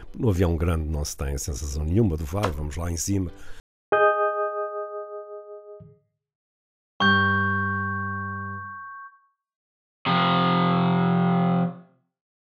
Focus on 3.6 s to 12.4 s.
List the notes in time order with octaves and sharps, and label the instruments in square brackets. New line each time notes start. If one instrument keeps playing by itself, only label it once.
[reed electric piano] G#4 D#5 D#6 G6
[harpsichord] G2 [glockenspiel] C#6 G6
[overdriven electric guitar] C3 F3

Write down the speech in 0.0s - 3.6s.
No avião grande não se tem a sensação nenhuma de voar, vamos lá em cima,